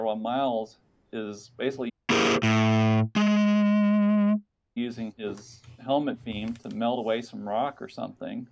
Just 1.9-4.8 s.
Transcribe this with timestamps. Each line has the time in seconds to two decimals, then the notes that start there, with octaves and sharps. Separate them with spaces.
2.10 A#3 E4 G4 G#4 A#4 C5
2.43 A2
3.16 G#3